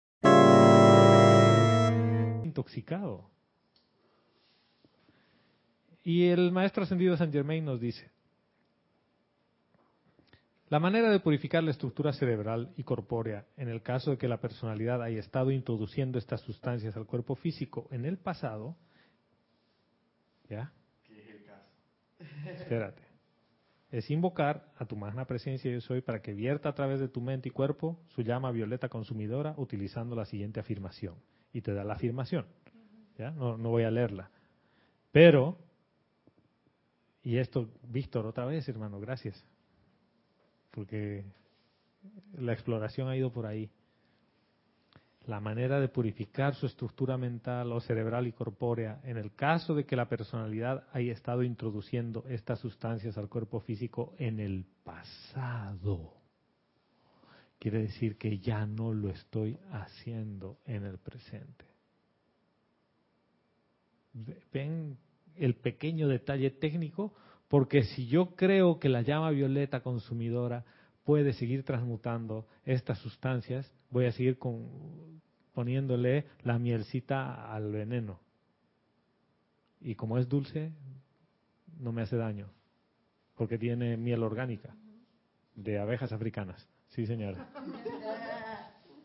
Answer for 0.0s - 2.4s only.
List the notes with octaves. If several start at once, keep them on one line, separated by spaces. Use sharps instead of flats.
A2 C#3 G3 A#3 F4 C#5 E5